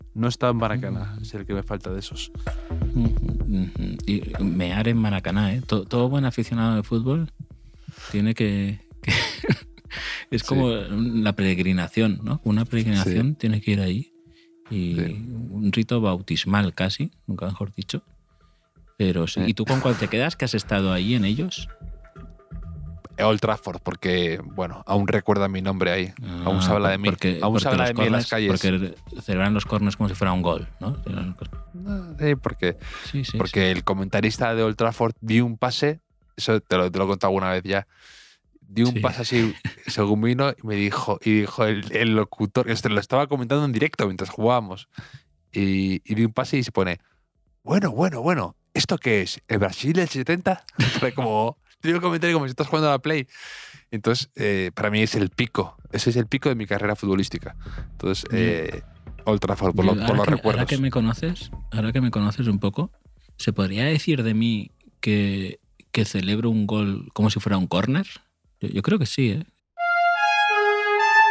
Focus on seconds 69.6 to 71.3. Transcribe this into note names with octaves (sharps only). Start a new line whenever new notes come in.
F5
G#5
G#4
A5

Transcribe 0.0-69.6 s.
No he estado en Maracaná, Mm. es el que me falta de esos. Ujú. Y mear en Maracaná, ¿eh? Todo, todo buen aficionado de fútbol tiene que... que- es como la peregrinación, ¿no? Una peregrinación tiene que ir ahí. Y Sí. un rito bautismal casi, nunca mejor dicho. Pero sí. ¿Y tú con cuál te quedas? ¿Que has estado ahí en ellos? Old Trafford, porque, bueno, aún recuerda mi nombre ahí. aún se Ah, habla de mí. porque- aún se habla de mí en las calles. Porque celebran los corners como si fuera un gol, ¿no? Ah, Sí, porque, Sí, sí. porque el comentarista de Old Trafford dio un pase, eso te lo, te lo he contado alguna vez ya, dio un Sí. pase así según vino y me dijo, y dijo el, el locutor, este lo estaba comentando en directo mientras jugábamos, y, y dio un pase y se pone, bueno, bueno, bueno, ¿esto qué es? ¿El Brasil del 70? Fue como, dio el comentario como si estás jugando a la Play. Entonces, eh, para mí es el pico, ese es el pico de mi carrera futbolística. Entonces, eh, Old Trafford, por, lo- por los que- recuerdos. Ahora que me conoces, ahora que me conoces un poco, ¿se podría decir de mí que, que celebro un gol como si fuera un córner? Yo, yo creo que sí, ¿eh?